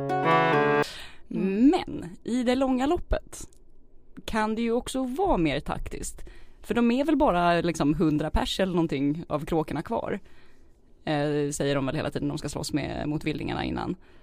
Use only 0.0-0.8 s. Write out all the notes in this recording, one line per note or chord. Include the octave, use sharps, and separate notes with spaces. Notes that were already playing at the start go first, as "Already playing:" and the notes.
Already playing: C#3 C#4
F#4
E3
F#4
D3 A3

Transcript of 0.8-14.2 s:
Men i det långa loppet kan det ju också vara mer taktiskt. För de är väl bara liksom 100 pers eller någonting av kråkorna kvar. Eh, säger de väl hela tiden de ska slåss med mot vildingarna innan.